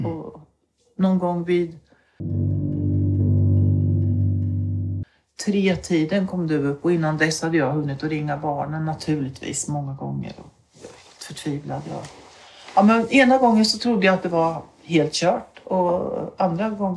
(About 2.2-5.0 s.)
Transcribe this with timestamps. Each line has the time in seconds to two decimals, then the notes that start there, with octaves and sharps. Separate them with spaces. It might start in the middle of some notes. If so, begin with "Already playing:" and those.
Already playing: G1 G2 E3
2.33 G1
2.55 G2
2.76 G1
2.98 E3
3.19 G1
3.40 G2
3.62 G1
3.83 E3
4.04 G1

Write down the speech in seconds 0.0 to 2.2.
Och någon gång vid